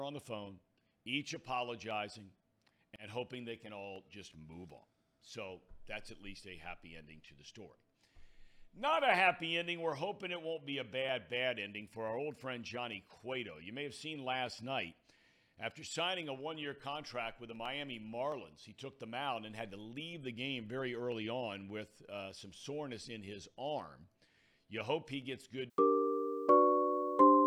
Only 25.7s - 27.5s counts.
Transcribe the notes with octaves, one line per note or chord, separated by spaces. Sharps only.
D4 G4 A#4 D6
D4 F#4 B4 D5 C#6
D4 G4 C5 C6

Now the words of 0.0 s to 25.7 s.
on the phone, each apologizing and hoping they can all just move on. So that's at least a happy ending to the story. Not a happy ending. We're hoping it won't be a bad, bad ending for our old friend Johnny Cueto. You may have seen last night, after signing a one year contract with the Miami Marlins, he took the mound and had to leave the game very early on with uh, some soreness in his arm. You hope he gets good